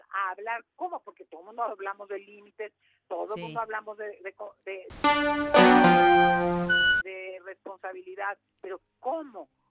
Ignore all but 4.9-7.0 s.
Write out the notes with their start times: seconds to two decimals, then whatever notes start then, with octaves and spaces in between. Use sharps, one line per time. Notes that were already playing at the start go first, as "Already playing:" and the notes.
5.04 D4
5.54 F#3 B3 D4 G5
5.84 F3
6.69 F#6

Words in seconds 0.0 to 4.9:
a hablar, ¿cómo? Porque todo el mundo hablamos de límites, todo el Sí. mundo hablamos de, de-